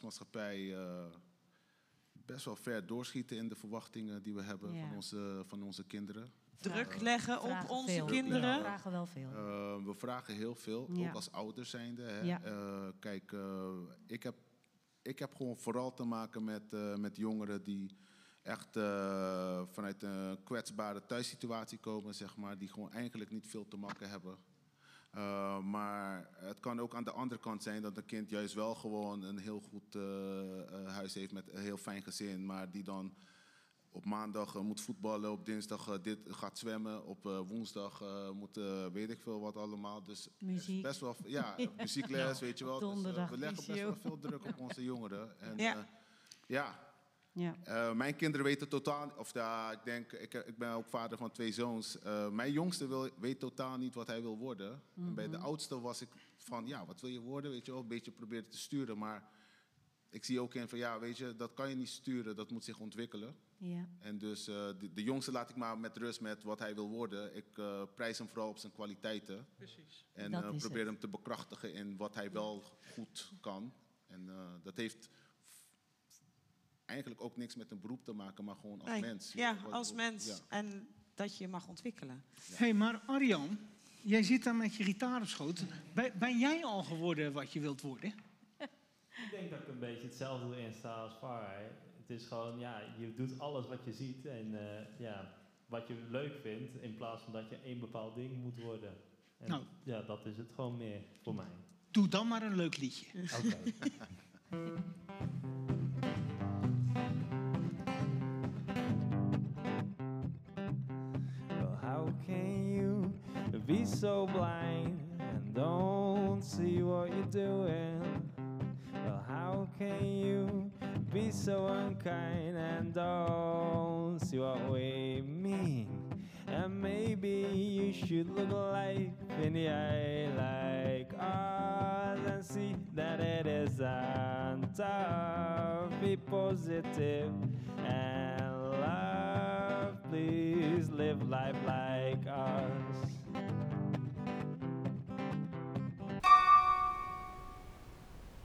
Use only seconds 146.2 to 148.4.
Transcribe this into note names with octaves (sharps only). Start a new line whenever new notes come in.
F#4 D6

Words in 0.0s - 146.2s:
maatschappij eh, best wel ver doorschieten in de verwachtingen die we hebben Ja. van, onze, van onze kinderen. Druk leggen op onze veel. kinderen. We vragen wel veel. Eh, we vragen heel veel, Ja. ook als ouders zijnde. Hè. Ja. Eh, kijk, eh, ik, heb, ik heb gewoon vooral te maken met, eh, met jongeren die echt eh, vanuit een kwetsbare thuissituatie komen, zeg maar, die gewoon eigenlijk niet veel te makken hebben. Eh, maar het kan ook aan de andere kant zijn dat een kind juist wel gewoon een heel goed eh, eh, huis heeft met een heel fijn gezin, maar die dan op maandag moet voetballen, op dinsdag dit, gaat zwemmen, op eh, woensdag eh, moet weet ik veel wat allemaal. Dus Muziek. best wel, ja, muziekles, weet je wel. Dus, we leggen best wel veel druk op onze jongeren. En, Ja. eh, ja, Ja. eh, mijn kinderen weten totaal, of ja, ik denk, ik, ik ben ook vader van twee zoons. Eh, mijn jongste wil, weet totaal niet wat hij wil worden. En bij de oudste was ik van, ja, wat wil je worden? Weet je wel, een beetje proberen te sturen. Maar ik zie ook in van, ja, weet je, dat kan je niet sturen, dat moet zich ontwikkelen. Ja. En dus eh, de, de jongste laat ik maar met rust met wat hij wil worden. Ik eh, prijs hem vooral op zijn kwaliteiten. Precies. En eh, probeer het. hem te bekrachtigen in wat hij wel goed kan. En eh, dat heeft eigenlijk ook niks met een beroep te maken, maar gewoon als Nee, mens. Ja, als wat- mens. ja. En dat je je mag ontwikkelen. Hé, hey, maar Arjan, jij zit daar met je gitaar op schoot. Ben, ben jij al geworden wat je wilt worden? Ik denk dat ik een beetje hetzelfde erin sta als Farai. Het is gewoon, ja, je doet alles wat je ziet en eh, ja, wat je leuk vindt, in plaats van dat je één bepaald ding moet worden. En Nou. ja, dat is het gewoon meer voor mij. Doe dan maar een leuk liedje. Oké. be so blind and don't see what you're doing? Well, how can you be so unkind and don't see what we mean? And maybe you should look life in the eye like ours and see that it isn't tough. Be positive and love. Please live life like us.